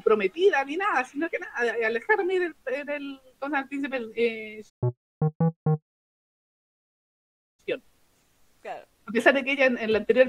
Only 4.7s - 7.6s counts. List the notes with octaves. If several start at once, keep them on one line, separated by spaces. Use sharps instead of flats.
B2
D#3
E3
D#3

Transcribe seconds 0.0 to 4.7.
prometida ni nada, sino que nada, alejarme del, del, con el príncipe eh,